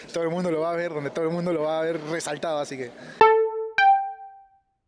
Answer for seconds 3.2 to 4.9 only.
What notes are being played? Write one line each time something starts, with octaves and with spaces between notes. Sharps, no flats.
A4
G5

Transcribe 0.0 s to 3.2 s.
todo el mundo lo va a ver, donde todo el mundo lo va a ver resaltado, así que